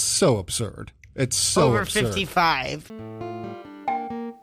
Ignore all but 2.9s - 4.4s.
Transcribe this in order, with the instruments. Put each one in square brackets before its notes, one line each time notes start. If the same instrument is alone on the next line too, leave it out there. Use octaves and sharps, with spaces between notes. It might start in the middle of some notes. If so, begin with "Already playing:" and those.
Already playing: [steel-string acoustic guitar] A3
A2
F4
G3
D4
[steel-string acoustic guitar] A#3 [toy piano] G5
[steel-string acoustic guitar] A#3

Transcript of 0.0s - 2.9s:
so absurd it's so over absurd. 55.